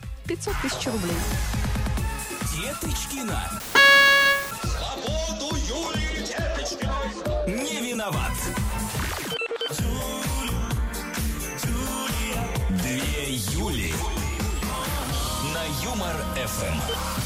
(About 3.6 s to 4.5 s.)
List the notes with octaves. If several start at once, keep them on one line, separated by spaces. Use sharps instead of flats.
C#5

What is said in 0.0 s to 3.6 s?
500 тысяч рублей. Деточкина.